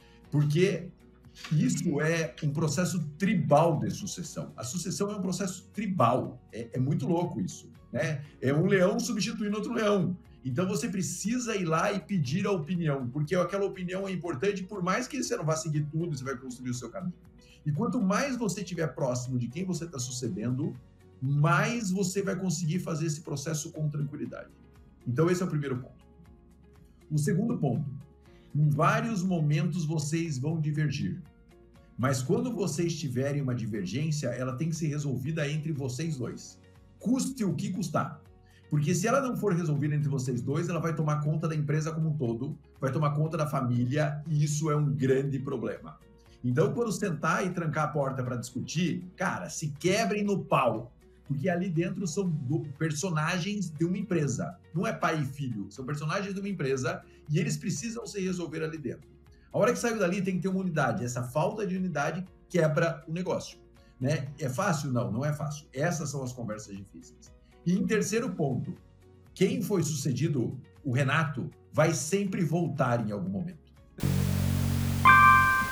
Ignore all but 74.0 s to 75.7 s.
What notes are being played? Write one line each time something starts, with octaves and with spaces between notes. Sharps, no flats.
F#1
C6 D6 G6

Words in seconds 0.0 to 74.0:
Porque isso é um processo tribal de sucessão. A sucessão é um processo tribal. É, é muito louco isso. Né? É um leão substituindo outro leão. Então você precisa ir lá e pedir a opinião, porque aquela opinião é importante, por mais que você não vá seguir tudo, você vai construir o seu caminho. E quanto mais você estiver próximo de quem você está sucedendo, mais você vai conseguir fazer esse processo com tranquilidade. Então esse é o primeiro ponto. O segundo ponto, em vários momentos vocês vão divergir. Mas quando vocês tiverem uma divergência, ela tem que ser resolvida entre vocês dois. Custe o que custar. Porque se ela não for resolvida entre vocês dois, ela vai tomar conta da empresa como um todo, vai tomar conta da família, e isso é um grande problema. Então, quando sentar e trancar a porta para discutir, cara, se quebrem no pau, porque ali dentro são personagens de uma empresa. Não é pai e filho, são personagens de uma empresa e eles precisam se resolver ali dentro. A hora que saiu dali tem que ter uma unidade. Essa falta de unidade quebra o negócio. Né? É fácil? Não, não é fácil. Essas são as conversas difíceis. E em terceiro ponto, quem foi sucedido, o Renato, vai sempre voltar em algum momento.